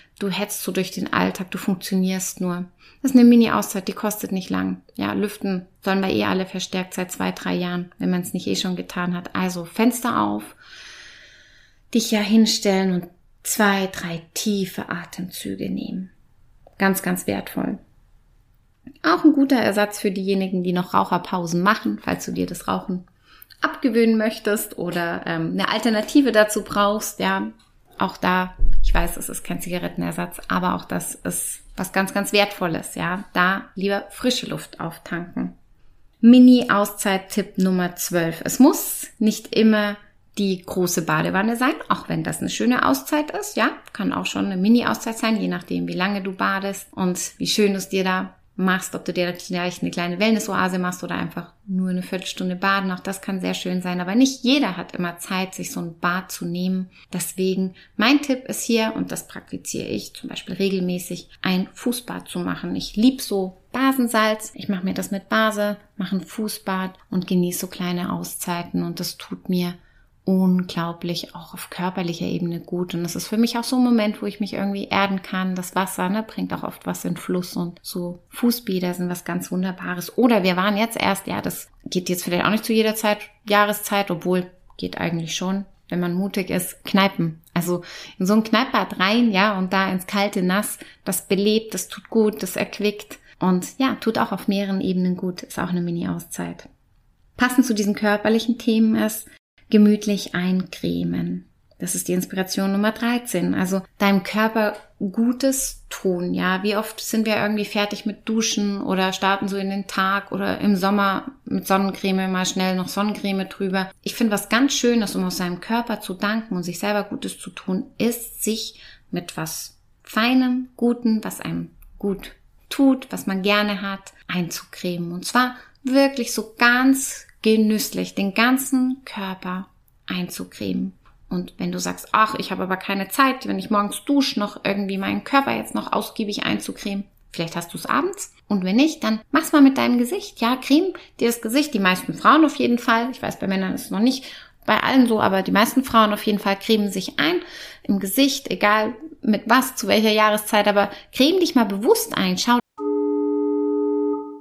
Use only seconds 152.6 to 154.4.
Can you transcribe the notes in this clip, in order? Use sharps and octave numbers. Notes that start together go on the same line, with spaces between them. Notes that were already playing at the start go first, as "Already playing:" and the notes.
D4 G#4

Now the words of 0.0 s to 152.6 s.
du hetzt so durch den Alltag, du funktionierst nur. Das ist eine Mini-Auszeit, die kostet nicht lang. Ja, lüften sollen wir eh alle verstärkt seit zwei, drei Jahren, wenn man es nicht eh schon getan hat. Also Fenster auf, dich ja hinstellen und zwei, drei tiefe Atemzüge nehmen. Ganz, ganz wertvoll. Auch ein guter Ersatz für diejenigen, die noch Raucherpausen machen, falls du dir das Rauchen abgewöhnen möchtest oder ähm, eine Alternative dazu brauchst. Ja, auch da ich weiß, es ist kein Zigarettenersatz, aber auch das ist was ganz, ganz Wertvolles, ja. Da lieber frische Luft auftanken. Mini-Auszeit-Tipp Nummer 12. Es muss nicht immer die große Badewanne sein, auch wenn das eine schöne Auszeit ist, ja. Kann auch schon eine Mini-Auszeit sein, je nachdem, wie lange du badest und wie schön es dir da machst, ob du dir vielleicht eine kleine Wellness-Oase machst oder einfach nur eine Viertelstunde baden, auch das kann sehr schön sein. Aber nicht jeder hat immer Zeit, sich so ein Bad zu nehmen. Deswegen mein Tipp ist hier, und das praktiziere ich zum Beispiel regelmäßig, ein Fußbad zu machen. Ich lieb so Basensalz. Ich mache mir das mit Base, mache ein Fußbad und genieße so kleine Auszeiten und das tut mir unglaublich auch auf körperlicher Ebene gut. Und das ist für mich auch so ein Moment, wo ich mich irgendwie erden kann. Das Wasser ne, bringt auch oft was in Fluss und so Fußbäder sind was ganz Wunderbares. Oder wir waren jetzt erst, ja, das geht jetzt vielleicht auch nicht zu jeder Zeit, Jahreszeit, obwohl geht eigentlich schon, wenn man mutig ist, Kneipen. Also in so ein Kneippbad rein, ja, und da ins kalte Nass, das belebt, das tut gut, das erquickt. Und ja, tut auch auf mehreren Ebenen gut, ist auch eine Mini-Auszeit. Passend zu diesen körperlichen Themen ist, gemütlich eincremen. Das ist die Inspiration Nummer 13. Also deinem Körper Gutes tun. Ja, wie oft sind wir irgendwie fertig mit Duschen oder starten so in den Tag oder im Sommer mit Sonnencreme mal schnell noch Sonnencreme drüber. Ich finde, was ganz Schönes, um aus seinem Körper zu danken und sich selber Gutes zu tun, ist, sich mit was Feinem, Guten, was einem gut tut, was man gerne hat, einzucremen. Und zwar wirklich so ganz genüsslich den ganzen Körper einzucremen. Und wenn du sagst, ach, ich habe aber keine Zeit, wenn ich morgens dusche, noch irgendwie meinen Körper jetzt noch ausgiebig einzucremen, vielleicht hast du es abends. Und wenn nicht, dann mach's mal mit deinem Gesicht. Ja, creme dir das Gesicht. Die meisten Frauen auf jeden Fall. Ich weiß, bei Männern ist es noch nicht bei allen so, aber die meisten Frauen auf jeden Fall cremen sich ein im Gesicht, egal mit was, zu welcher Jahreszeit, aber creme dich mal bewusst ein, schau